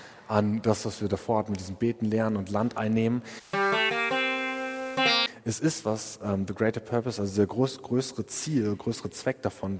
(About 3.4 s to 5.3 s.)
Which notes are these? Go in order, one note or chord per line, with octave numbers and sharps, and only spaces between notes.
G3
A3
A#3
C4
C4
A#3